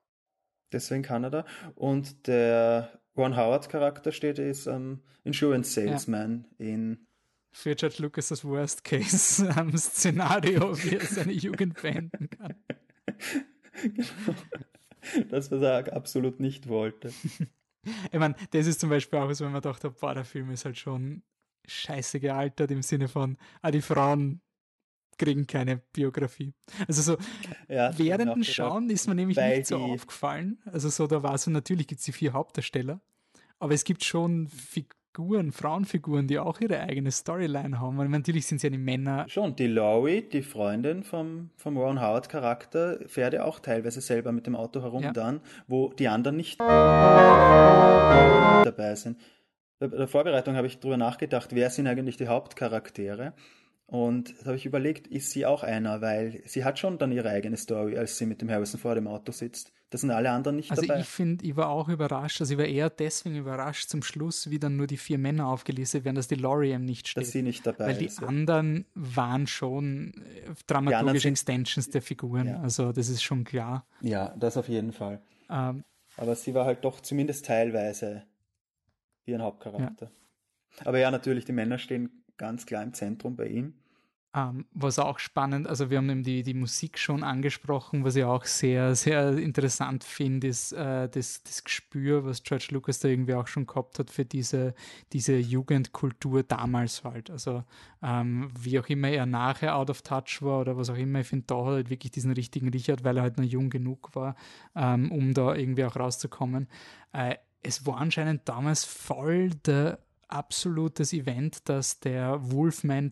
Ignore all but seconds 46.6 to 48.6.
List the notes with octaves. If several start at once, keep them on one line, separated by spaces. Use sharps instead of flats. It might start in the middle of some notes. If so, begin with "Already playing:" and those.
Already playing: A#3
D#2 D#5
D#3
F#3
A#3 C#5
C5
D#2
C5
D#3 D#5
F#3
A#3
D#2
C#3 F5
F3
G#3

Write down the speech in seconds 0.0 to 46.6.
Deswegen Kanada. Und der Ron Howard-Charakter steht, er ist ähm, Insurance Salesman in Für George Lucas das Worst Case am Szenario, wie er seine Jugend beenden kann. das, was er absolut nicht wollte. Ich meine, das ist zum Beispiel auch was, wenn man dachte, boah, der Film ist halt schon scheiße gealtert im Sinne von, ah, die Frauen kriegen keine Biografie. Also so, Ja, während dem. Schauen ist mir nämlich nicht so aufgefallen. Also so, da war so, natürlich gibt es die vier Hauptdarsteller, aber es gibt schon Figuren, Frauenfiguren, die auch ihre eigene Storyline haben. Und natürlich sind es ja die Männer, Schon, die Laurie, die Freundin vom, vom Ron Howard Charakter, fährt ja auch teilweise selber mit dem Auto herum Ja. dann, wo die anderen nicht